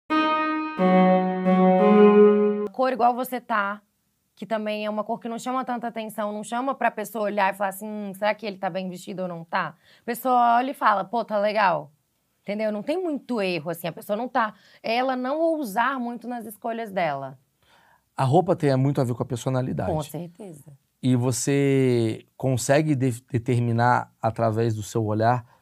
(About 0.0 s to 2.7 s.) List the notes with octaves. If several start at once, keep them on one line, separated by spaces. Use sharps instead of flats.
D#4
F#3
F#3
G#3